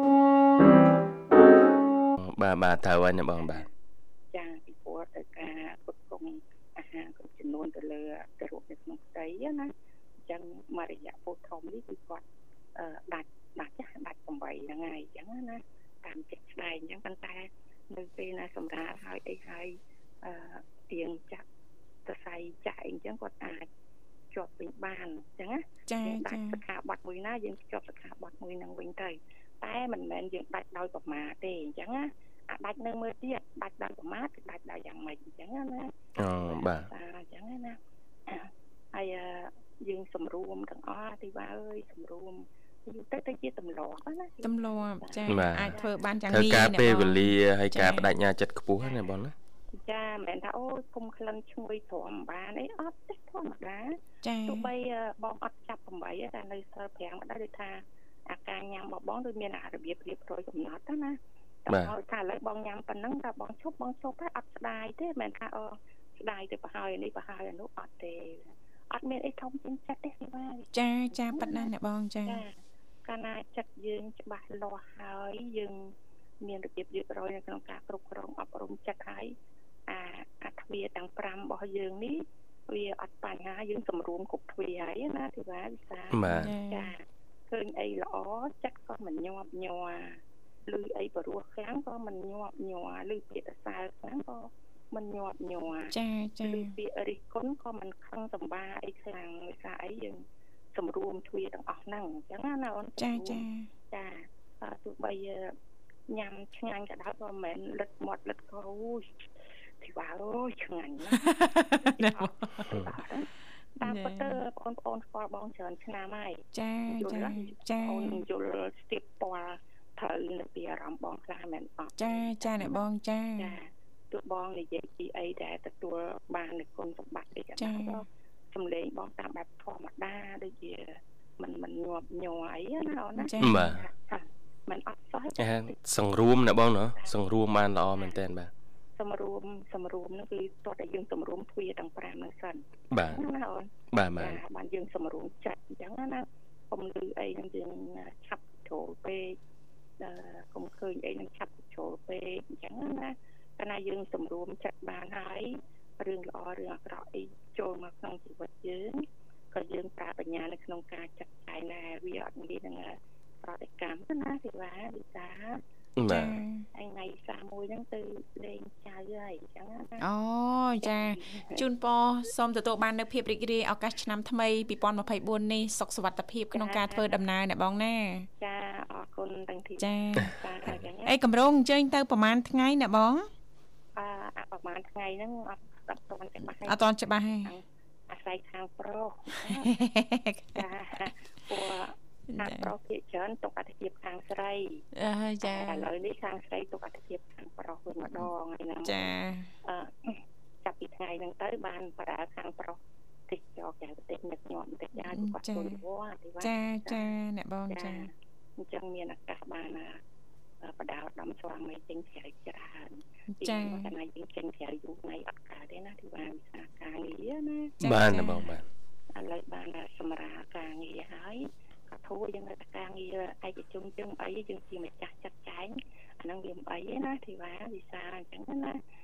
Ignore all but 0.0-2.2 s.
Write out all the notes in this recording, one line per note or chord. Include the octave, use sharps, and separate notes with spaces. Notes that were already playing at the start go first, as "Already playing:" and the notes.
Already playing: C#4
E3 G3 C4
G#3 C4 C#4 D#4 F#4 A4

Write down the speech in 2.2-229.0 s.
បាទបាទត្រូវហើយអ្នកបងបាទចាពីព្រោះទៅការគ្រប់គ្រងអាហារគ្រប់ចំនួនទៅលើទៅរូបនៅក្នុងផ្ទៃណាអញ្ចឹងមករយៈពោះធំនេះគឺគាត់ អឺដាច់ដាច់ចាស់ដាច់8ហ្នឹងហើយអញ្ចឹងណា តាមចិត្តស្ដែងអញ្ចឹងប៉ុន្តែនៅពេលណាសម្រាប់ហើយអីហើយអឺទៀងចាក់សរសៃចាស់អីអញ្ចឹងគាត់អាចជាប់វិញបានអញ្ចឹងណាចាយើងដាចាច់សិក្ខាបទមួយណាយើងភ្ជាប់សិក្ខាបទមួយនឹងវិញទៅតែមិនមែនយើងដាច់ដោយប្រមាទទេអញ្ចឹងណាអាដាច់នៅមើលទៀតដាច់ដោយប្រមាទគឺដាច់ដោយយ៉ាងម៉េចអញ្ចឹងណាអូបាទតាអញ្ចឹងណាហើយអឺយើងសម្រួមទាំងអស់ទីវ៉ាអើយសម្រួមយូរទៅទៅជាទម្លាប់ណាទម្លាប់ចាបាទអាចធ្វើបានយ៉ាងត្រូវងាយការអ្នកពេលបងវេលាហើយចា៎ការបដិញ្ញាចិត្តខ្ពស់ណាបងណាចាមិនមែនថាអូយគុំក្លិនឈ្ងុយទ្រាំបានអីអត់ទេធម្មតា ចាទោះបីអឺបងអត់ចាប់8តែនៅសិល5ក៏ដោយដូចថា អាការញ៉ាំរបស់បងដូចមានអារបៀបរៀបរយកំណត់ណាណាតែឲ្យថាឥឡូវបងញ៉ាំប៉ុណ្ណឹងតែបងឈប់បងឈប់តែអត់ស្ដាយទេមិនមែនថាអូស្ដាយទៅប្រហើយនេះប្រហើយអានោះអត់ទេអត់មានអីធំជាងចិត្តទេគឺថាចាចាប៉ាត់ណាស់អ្នកបងចាចាកាលណាចិត្តយើងច្បាស់លាស់ហើយយើងមានរបៀបរៀបរយនៅក្នុងការគ្រប់គ្រងអប់រំចិត្តហើយអា អាទ្វាទាំង5របស់យើងនេះ វាអត់បញ្ហាយើងសម្រួមគ្រប់ទ្វាហើយណាធីវ៉ាវិសាបាទចាឃើញអីល្អចិត្តក៏មិនញាប់ញ័រឬអីបរោះខ្លាំងក៏មិនញាប់ញ័រឬពាក្យសរសើរខ្លាំងក៏មិនញាប់ញ័រចាចាឬពាក្យរិះគន់ក៏មិនខឹងសម្បាអីខ្លាំងដោយសារអីយើងសម្រួមទ្វាទាំងអស់ហ្នឹងអញ្ចឹងណាណាអូនចាចាចាអឺទោះបីអឺញ៉ាំឆ្ងាញ់ក៏ដោយក៏មិនមែនលិតមាត់លិតកអូយធីវ៉ាអូយឆ្ងាញ់ណាស់តាមពិតទៅបងប្អូនស្គាល់បងច្រើនឆ្នាំហើយចាចាចាអូនយល់ស្ទាបពណ៌ត្រូវនៅពីអារម្មណ៍បងខ្លះមែនអត់ចាចាអ្នកបងចាចាទោះបងនិយាយពីអីដែលទទួលបាននូវគុណសម្បត្តិអីក៏ដោយសំឡេងបងតាមបែបធម្មតាដូចជាមិនមិនញាប់ញ័រអីណាអូនណាចាបាទมันអត់សោះសង្រួមណាបងណាសង្រួមបានល្អមែនតើបាទ សម្រួមសម្រួមនោះគឺតោះតែយើងសម្រួមទ្វាទាំង5ហ្នឹងសិន បាទណាអូនបាទបាទបានយើងសម្រួមចិត្តអញ្ចឹងណាកុំលឺអីហ្នឹងយើងឆាប់ចូលពេកកុំឃើញអីហ្នឹងឆាប់ចូលពេកអញ្ចឹងណាតែណាយើងសម្រួមចិត្តបានហើយរឿងល្អរឿងអាក្រក់អីចូលមកក្នុងជីវិតយើងក៏យើងប្រើបញ្ញានៅក្នុងការចាត់ចែងដែរវាអត់មាននឹងប្រតិកម្មណាទេវ៉ាវិសាបាទថ្ងៃ 31ហ្នឹងទៅ លេងចៅហើយអញ្ចឹងណាអូចាជូនពរសូមទទួលបាននៅភាពរីករាយឱកាសឆ្នាំថ្មី 2024នេះសុខសុវត្ថិភាពក្នុងការធ្វើដំណើរណាបងណា ចាអរគុណទាំងទីចាអីកម្រងអញ្ជើញទៅប្រហែលថ្ងៃណាបងអឺប្រហែលថ្ងៃហ្នឹងអត់អត់ទាន់ច្បាស់អត់ទាន់ច្បាស់ទេអាស្រ័យខាងប្រុសចាព្រោះខាងប្រុសភាគច្រើនទុកអធិភាពខាងស្រីអើចាឥឡូវនេះខាងស្រីទុកអធិភាពខាងប្រុសវិញម្ដងហ្នឹងចាអឺចាប់ពីថ្ងៃហ្នឹងទៅបានប្រើខាងប្រុសតិចយកតែតិចនឹកញាប់តិចដែរគាត់ចូលវត្តទីវត្តចាចាអ្នកបងចាអញ្ចឹងមានឱកាសបានបដោតដំស្វាមីចេញក្រៅច្រើនចាតែណាយើងចេញក្រៅយូរថ្ងៃអត់កើតទេណាទីបានវិសាការងារណាបានបងបាទឥឡូវបានសម្រាប់ការងារហើយក៏ធូរយើងនៅការងារឯកជនចឹងអីយើងជាម្ចាស់ចាត់ចែងអាហ្នឹងវាមិនអីទេណាធីវ៉ាវិសាអញ្ចឹងណា